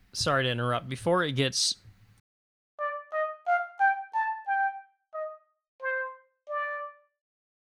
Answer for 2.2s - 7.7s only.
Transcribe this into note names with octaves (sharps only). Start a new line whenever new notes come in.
D5
D#5
F5
G5
A5
G5
D#5
C5
D5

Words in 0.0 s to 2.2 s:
sorry to interrupt. Before it gets